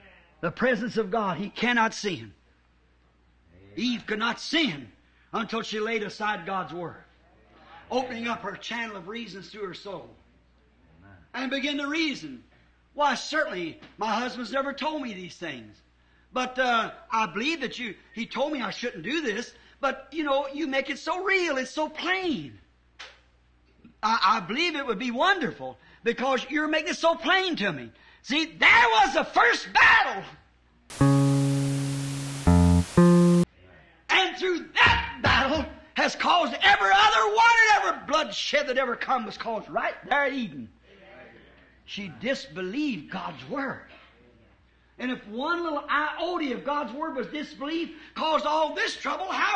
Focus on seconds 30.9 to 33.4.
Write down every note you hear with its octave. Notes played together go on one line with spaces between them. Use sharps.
C#3
F2
F3